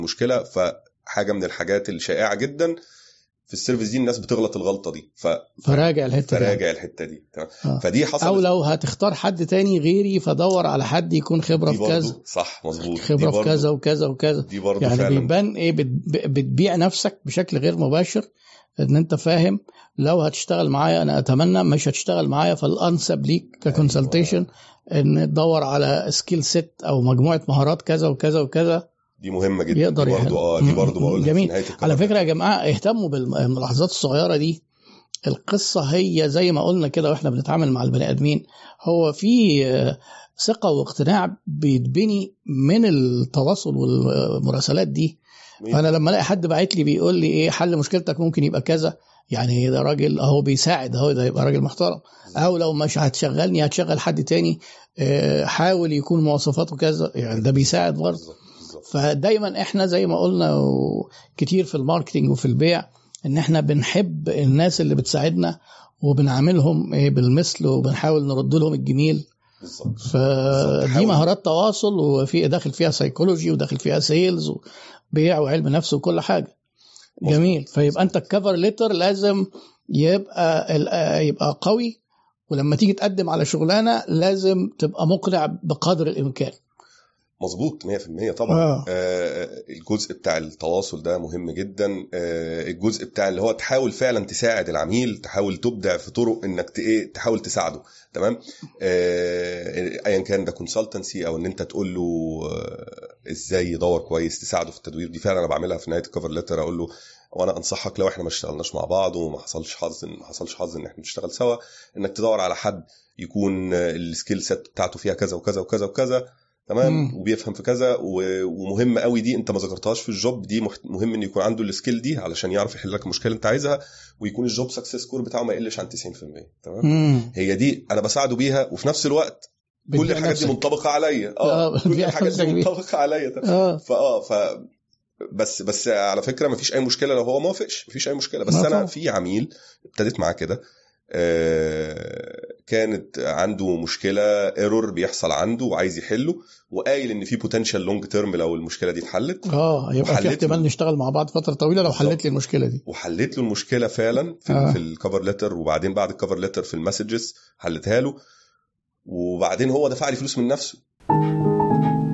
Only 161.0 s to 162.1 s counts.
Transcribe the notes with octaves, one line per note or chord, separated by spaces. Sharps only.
D#3 G#3 A5
D#3 G#3
A5
C3 D#3 A3 G#5
G#5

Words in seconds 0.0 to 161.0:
المشكلة فحاجة من الحاجات الشائعة جدا في ال service دي الناس بتغلط الغلطة دي ف- فراجع الحتة دي. فراجع الحتة دي تمام. آه. فدي حصلت. أو لو هتختار حد تاني غيري فدور على حد يكون خبرة في كذا. صح مظبوط. خبرة في كذا وكذا وكذا. دي برضه يعني فعلا. بيبان إيه بت- بتبيع نفسك بشكل غير مباشر إن أنت فاهم. لو هتشتغل معايا أنا أتمنى مش هتشتغل معايا فالأنسب ليك ك consultation إن تدور على skill set أو مجموعة مهارات كذا وكذا وكذا. دي مهمة جدا يقدر دي برضه. آه دي برضه بقولها جميل. في الكلام. على فكرة يا جماعة اهتموا بالملاحظات الصغيرة دي. القصة هي زي ما قلنا كده وإحنا بنتعامل مع البني آدمين هو في آه، ثقة واقتناع بيتبني من التواصل والمراسلات دي. فأنا لما ألاقي حد باعت لي بيقول لي إيه حل مشكلتك ممكن يبقى كذا. يعني ده راجل أهو بيساعد أهو ده يبقى راجل محترم. أو لو مش هتشغلني هتشغل حد تاني آه، حاول يكون مواصفاته كذا. يعني ده بيساعد برضه. فدايما إحنا زي ما قلنا كتير في ال marketing وفي البيع إن إحنا بنحب الناس اللي بتساعدنا وبنعاملهم إيه بالمثل وبنحاول نرد لهم الجميل. بالظبط. فدي. مهارات تواصل وفي داخل فيها سيكولوجي وداخل فيها sales وبيع وعلم نفس وكل حاجة. جميل. فيبقى أنت ال cover letter لازم يبقى يبقى قوي ولما تيجي تقدم على شغلانة لازم تبقى مقنع بقدر الإمكان. مظبوط 100% طبعا. آه. آه الجزء بتاع التواصل ده مهم جدا. آه الجزء بتاع اللي هو تحاول فعلا تساعد العميل تحاول تبدع في طرق إنك إيه تحاول تساعده تمام؟ آه ايا كان ده consultancy أو إن أنت تقول له آه إزاي يدور كويس تساعده في التدوير دي فعلا أنا بعملها في نهاية ال cover letter أقول له وأنا أنصحك لو إحنا ما اشتغلناش مع بعض وما حصلش حظ ما حصلش حظ إن إحنا نشتغل سوا إنك تدور على حد يكون ال skill set بتاعته فيها كذا وكذا وكذا وكذا. تمام مم. وبيفهم في كذا ومهم قوي دي انت ما ذكرتهاش في ال job دي مهم ان يكون عنده ال skill دي علشان يعرف يحل لك المشكلة اللي انت عايزها ويكون ال job success score بتاعه ما يقلش عن 90% تمام مم. هي دي أنا بساعده بيها وفي نفس الوقت كل الحاجات دي. منطبقة عليا آه، آه كل بتبيع الحاجات دي. منطبقة عليا تمام. آه فاه ف بس بس على فكرة ما فيش أي مشكلة لو هو ما وافقش ما فيش أي مشكلة بس أنا. في عميل ابتديت معاه كده آه، كانت عنده مشكلة error بيحصل عنده وعايز يحله وقايل إن في potential long term لو المشكلة دي اتحلت آه يبقى في وحلت احتمال. نشتغل مع بعض فترة طويلة لو. حلت لي المشكلة دي وحليت له المشكلة فعلا في, آه. آه. في ال cover letter وبعدين بعد ال cover letter في ال messages حلتها له وبعدين هو دفع لي فلوس من نفسه